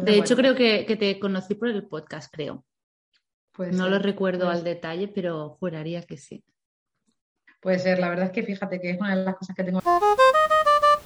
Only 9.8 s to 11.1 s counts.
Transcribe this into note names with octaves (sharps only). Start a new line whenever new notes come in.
F4
G#4
C5
D#5
D#5
D5
D5